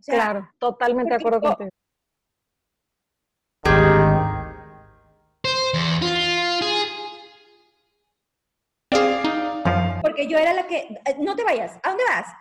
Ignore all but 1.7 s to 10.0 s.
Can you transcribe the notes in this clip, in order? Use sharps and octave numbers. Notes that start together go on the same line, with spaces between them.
G#1 D2 D#3 G4 G#4
C5
E2
F4
G#4
C4 G#4 D5 F5
D#4
F#2 F3 F5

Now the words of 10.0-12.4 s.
Porque yo era la que, eh, no te vayas, ¿a dónde vas?